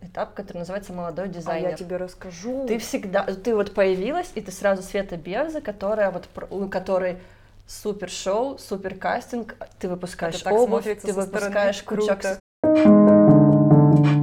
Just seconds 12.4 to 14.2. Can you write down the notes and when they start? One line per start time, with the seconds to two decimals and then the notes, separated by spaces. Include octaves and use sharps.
12.64 D#4
12.85 G#3
13.07 D#4
13.27 D3
13.49 D#4
13.71 D3
13.92 D3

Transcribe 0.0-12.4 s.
Этап, который называется «Молодой А дизайнер». я тебе расскажу. Ты всегда, ты вот появилась, и ты сразу Света Бевза, которая вот, которой супер шоу, супер кастинг, ты выпускаешь обувь, ты со стороны, выпускаешь кучу, круто.